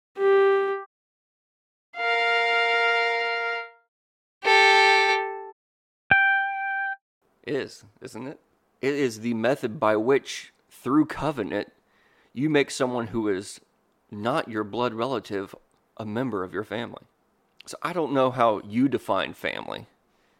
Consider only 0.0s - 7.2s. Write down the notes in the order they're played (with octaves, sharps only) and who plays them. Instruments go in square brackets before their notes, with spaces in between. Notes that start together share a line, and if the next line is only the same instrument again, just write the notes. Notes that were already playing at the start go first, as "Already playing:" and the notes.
[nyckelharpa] G4
[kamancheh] A#4 F5
[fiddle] G4 A4
[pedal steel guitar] G5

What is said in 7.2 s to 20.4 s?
is, isn't it? It is the method by which, through covenant, you make someone who is not your blood relative a member of your family. So I don't know how you define family,